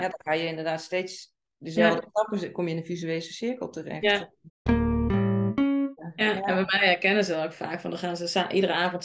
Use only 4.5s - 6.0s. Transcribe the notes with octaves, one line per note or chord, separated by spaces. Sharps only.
D1 A#3
A2 G3
C#4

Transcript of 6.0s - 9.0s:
Ja, en bij mij herkennen ze dan ook vaak van dan gaan ze iedere avond